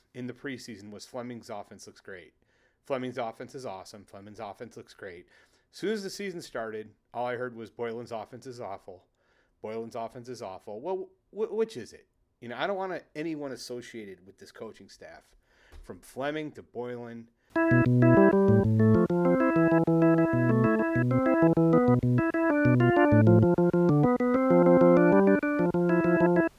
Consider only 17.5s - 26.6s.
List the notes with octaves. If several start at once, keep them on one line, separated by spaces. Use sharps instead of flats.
E4
B2
B2
E4
G3
G3
A2
A2
A3
F3
F3
C4
E4
E3
E3
E3
E4
E4
B2
A3
E4
E4
B2
C4
E4
E3
E3
B3
B2
B2
E4
E4
D4
B2
F4
D4
A2
F3
F3
F3
F3
D3
B3
B3
C4
F3
C4
F3
D4
G3
D4
D4
F3
F3
E4
F3
F3
E4